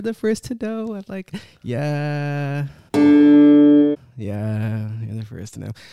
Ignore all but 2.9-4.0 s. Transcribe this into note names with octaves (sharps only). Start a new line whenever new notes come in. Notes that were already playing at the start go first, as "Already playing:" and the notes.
D3